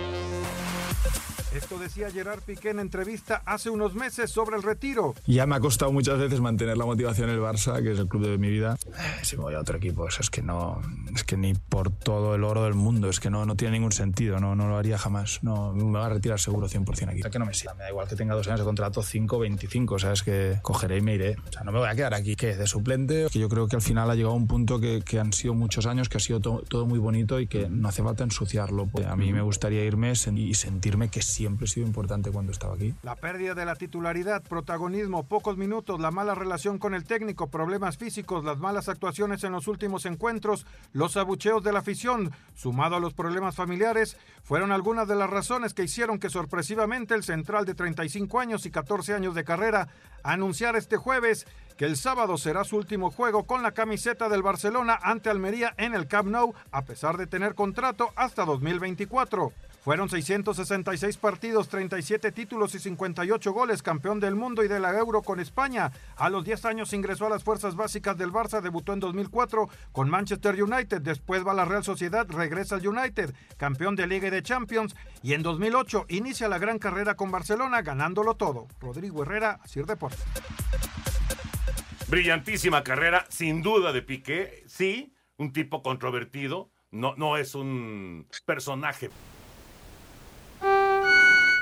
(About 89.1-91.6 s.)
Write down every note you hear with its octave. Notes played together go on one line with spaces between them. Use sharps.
G4
F#6 C#7